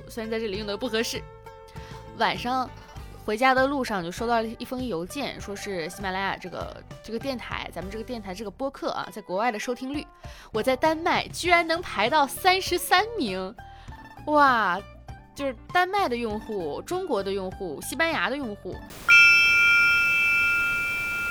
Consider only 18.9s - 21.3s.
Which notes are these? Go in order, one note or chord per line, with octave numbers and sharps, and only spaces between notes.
F6 D7 E7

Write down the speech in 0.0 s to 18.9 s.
虽然在这里用的不合适，晚上。回家的路上就收到了一封邮件，说是喜马拉雅这个这个电台，咱们这个电台这个播客啊，在国外的收听率，我在丹麦居然能排到三十三名，哇，就是丹麦的用户、中国的用户、西班牙的用户，